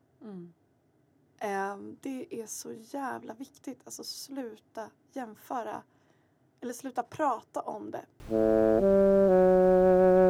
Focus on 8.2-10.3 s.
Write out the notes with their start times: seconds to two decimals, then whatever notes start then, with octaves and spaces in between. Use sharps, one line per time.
8.31 A2
8.80 G3
9.28 F#3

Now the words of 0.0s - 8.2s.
Mm. Det är så jävla viktigt. Alltså sluta jämföra eller sluta prata om det.